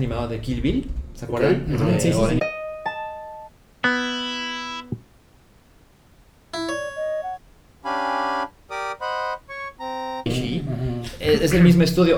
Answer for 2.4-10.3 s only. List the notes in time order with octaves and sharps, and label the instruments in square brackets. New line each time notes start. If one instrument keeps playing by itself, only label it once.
[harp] D#5
A5
[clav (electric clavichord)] B3 [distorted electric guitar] E4
[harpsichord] E4
[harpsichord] C#5 [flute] D5
[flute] D#5
F#5
[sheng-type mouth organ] C#4 D4 G4 F5 G#5 B5
G4 A#4 D5 D6 D#6
C5 D#5 F#5 B5
C#5 C#6
C4 A#5